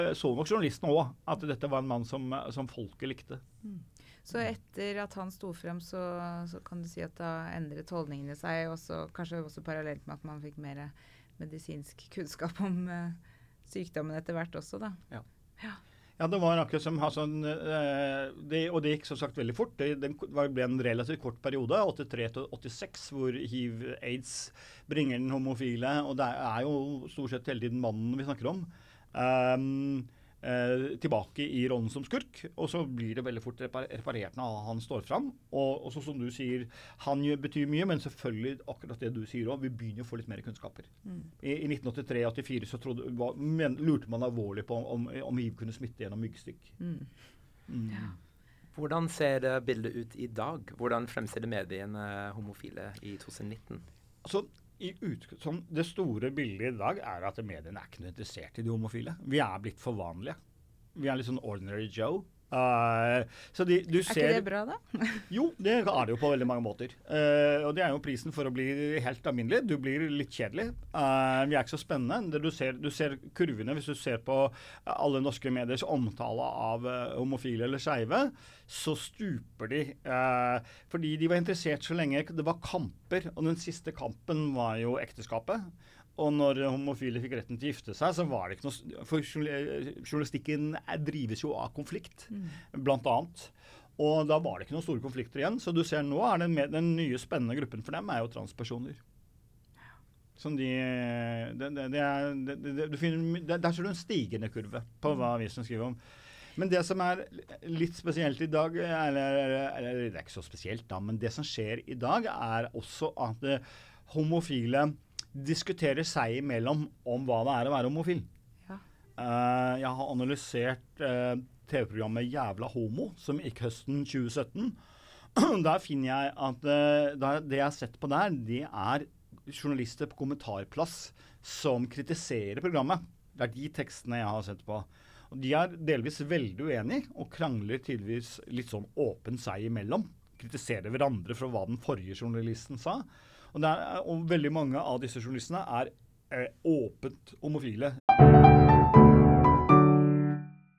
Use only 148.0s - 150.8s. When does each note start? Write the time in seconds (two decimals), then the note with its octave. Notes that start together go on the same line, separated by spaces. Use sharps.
148.09 G5
148.19 E1 D2 D3 A3 F#5
148.34 F#5
148.44 G5
148.69 A5
148.94 E1 D2 D3 A3 B5
149.44 B5
149.69 D3 F#3 D6